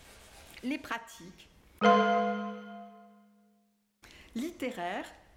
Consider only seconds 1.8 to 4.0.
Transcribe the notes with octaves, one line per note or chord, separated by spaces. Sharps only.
G#3 A4 B4 F5 C6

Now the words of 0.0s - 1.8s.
Les pratiques